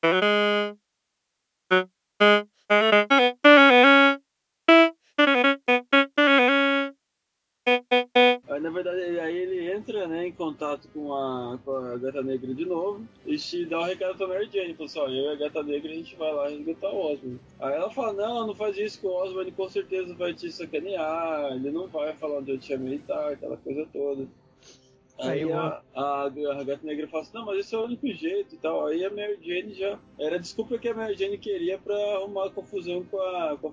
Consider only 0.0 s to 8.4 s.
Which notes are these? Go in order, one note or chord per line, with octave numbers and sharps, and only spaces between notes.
E3
F#3
G#3
F#3
G#3
G#3
A3
G#3
C#4
B3
D4
C#4
B3
C#4
E4
D4
C#4
B3
C#4
B3
C#4
D4
C#4
B3
C#4
B3
B3
B3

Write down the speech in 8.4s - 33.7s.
Aí na verdade aí ele entra né, em contato com a, com a gata negra de novo e te dá o recado pra Mary Jane. Fala assim, ó, eu e a gata negra a gente vai lá resgatar o Osborn. Aí ela fala, não, não faz isso que o Osborn com certeza vai te sacanear, ele não vai falar onde eu te amei e tal, aquela coisa toda. Aí, Aí a, a, a gata negra fala assim, não, mas esse é o único jeito e tal. Aí a Mary Jane já. Era a desculpa que a Mary Jane queria pra arrumar confusão com a, com a